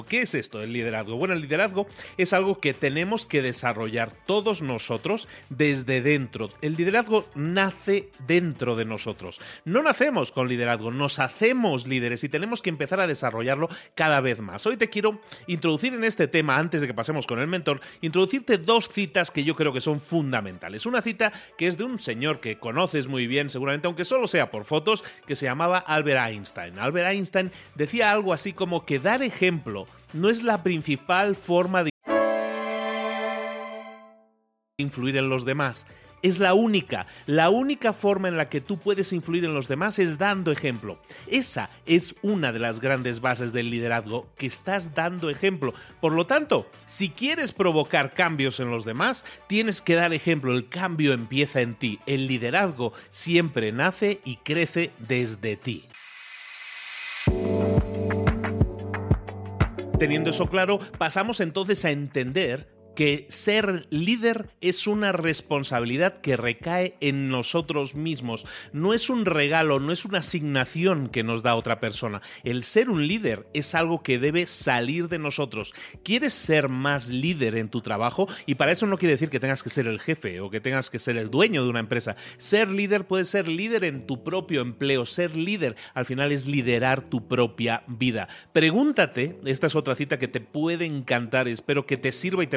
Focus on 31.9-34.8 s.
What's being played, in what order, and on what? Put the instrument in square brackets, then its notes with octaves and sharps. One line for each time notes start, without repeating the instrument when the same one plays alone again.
[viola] A3 [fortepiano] D4 E4 C#5 [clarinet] D5 [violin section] E5 G5 C6